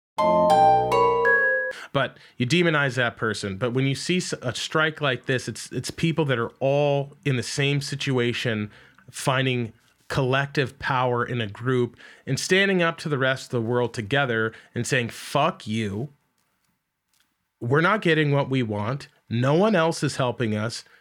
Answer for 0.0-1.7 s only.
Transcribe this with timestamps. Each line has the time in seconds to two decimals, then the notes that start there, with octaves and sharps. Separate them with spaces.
0.18 F2 A2 D#5 A5 C6
0.50 B1 A4 G5
0.92 A#4 C#5 B5
1.25 C5 G#6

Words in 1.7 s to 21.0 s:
but you demonize that person. But when you see a strike like this, it's it's people that are all in the same situation, finding collective power in a group and standing up to the rest of the world together and saying "fuck you." We're not getting what we want. No one else is helping us.